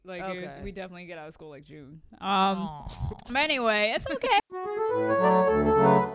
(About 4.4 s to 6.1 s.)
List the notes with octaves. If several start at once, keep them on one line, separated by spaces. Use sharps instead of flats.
F#4
G#4
A4
A2 B4
C#5
F#3 A3
D5
C#5
D2 A4
A4
C#3 F#3 A3
B4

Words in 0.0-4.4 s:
Like it was- we definitely get out of school like June. Um, but anyway, it's okay.